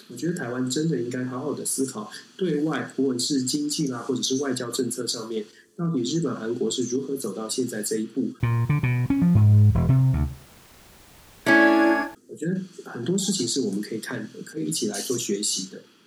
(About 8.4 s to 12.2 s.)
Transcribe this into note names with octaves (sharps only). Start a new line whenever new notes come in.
A#2
D3
B2
C#4
F3
G#2
E1
C3
D2
A3 C#4 D4 E4 G#6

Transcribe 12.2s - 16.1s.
我觉得很多事情是我们可以看的，可以一起来做学习的。